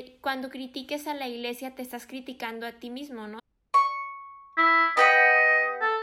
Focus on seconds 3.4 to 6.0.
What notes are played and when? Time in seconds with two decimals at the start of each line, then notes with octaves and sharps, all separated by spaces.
3.74 C#6
4.58 E4
4.97 B3 G4 D#5 F#5
5.81 A4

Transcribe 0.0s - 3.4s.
cuando critiques a la iglesia te estás criticando a ti mismo, ¿no?